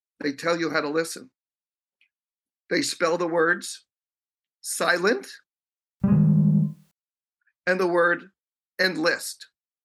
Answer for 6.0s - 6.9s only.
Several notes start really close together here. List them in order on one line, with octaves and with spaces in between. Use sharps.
G3 G#3 D#3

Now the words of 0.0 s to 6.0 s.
they tell you how to listen. They spell the words silent